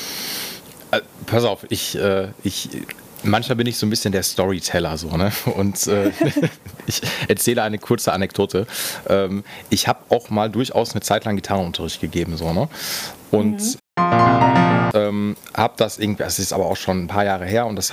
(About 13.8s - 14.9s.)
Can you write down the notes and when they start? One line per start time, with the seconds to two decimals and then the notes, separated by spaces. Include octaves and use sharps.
13.97 F3 C6
14.12 A#2
14.19 C6
14.26 C2
14.41 C2 A#5
14.56 F3
14.70 A#2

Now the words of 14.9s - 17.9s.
ähm, habe das irgendwie, das ist aber auch schon ein paar Jahre her, und das